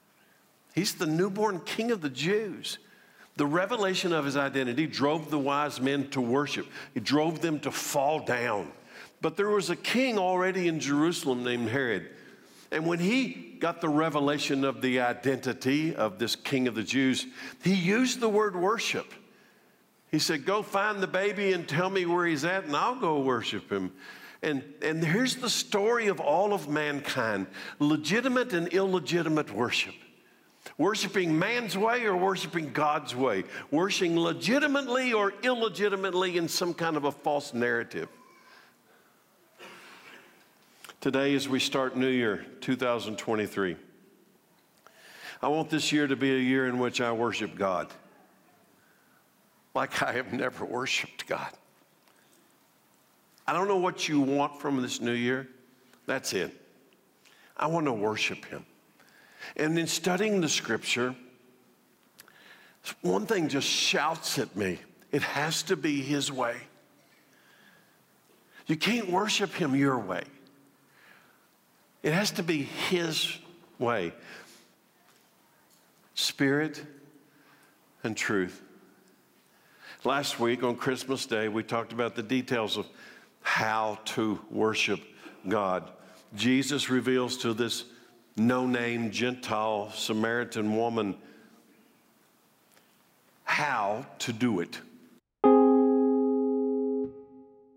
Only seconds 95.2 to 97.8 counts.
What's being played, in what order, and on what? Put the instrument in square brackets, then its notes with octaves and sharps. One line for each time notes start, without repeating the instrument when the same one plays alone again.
[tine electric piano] C4 G#4